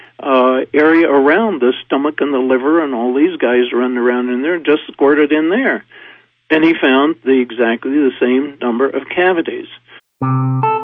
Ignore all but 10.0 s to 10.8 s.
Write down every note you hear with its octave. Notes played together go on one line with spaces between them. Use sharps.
C3
A4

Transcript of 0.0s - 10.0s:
uh, area around the stomach and the liver and all these guys running around in there. Just squirt it in there, and he found the exactly the same number of cavities.